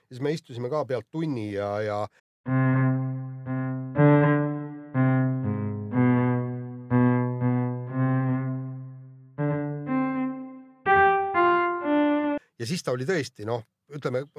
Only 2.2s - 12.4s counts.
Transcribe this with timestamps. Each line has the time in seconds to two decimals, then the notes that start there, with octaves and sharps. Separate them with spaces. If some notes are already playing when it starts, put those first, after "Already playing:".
2.48 C3
3.46 C3
3.97 D3
4.95 C3
5.44 G#2
5.93 B2
6.91 B2
7.41 B2
7.90 C3
9.38 D3
9.88 C4
10.87 G4
11.36 F4
11.84 D4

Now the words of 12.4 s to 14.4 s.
ja siis ta oli tõesti noh, ütleme,